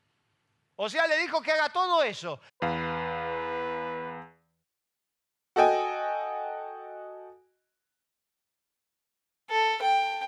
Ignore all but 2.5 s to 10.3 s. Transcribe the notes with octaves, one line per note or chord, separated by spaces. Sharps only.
E2 B4 F5
F#4 A4 D#5 G5 G#5
A4
G5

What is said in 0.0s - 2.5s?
O sea, le dijo que haga todo eso.